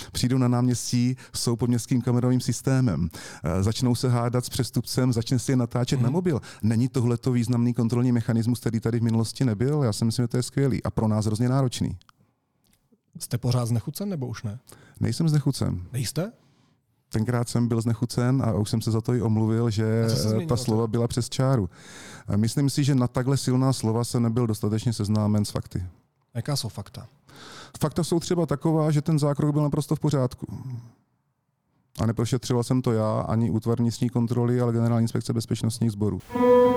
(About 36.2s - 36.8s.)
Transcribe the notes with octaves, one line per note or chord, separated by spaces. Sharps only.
B3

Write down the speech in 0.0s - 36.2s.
Přijdou na náměstí, jsou pod městským kamerovým systémem. Eh, začnou se hádat s přestupcem, začne si je natáčet mm. na mobil. Není tohle to významný kontrolní mechanismus, který tady v minulosti nebyl? Já si myslím, že to je skvělý a pro nás hrozně náročný. Jste pořád znechucen nebo už ne? Nejsem znechucen. Nejste? Tenkrát jsem byl znechucen a už jsem se za to i omluvil, že ta slova byla přes čáru. Myslím si, že na takhle silná slova se nebyl dostatečně seznámen s fakty. Jaká jsou fakta? Fakta jsou třeba taková, že ten zákrok byl naprosto v pořádku. A neprošetřila jsem to já, ani útvar vnitřní kontroly, ale generální inspekce bezpečnostních sborů.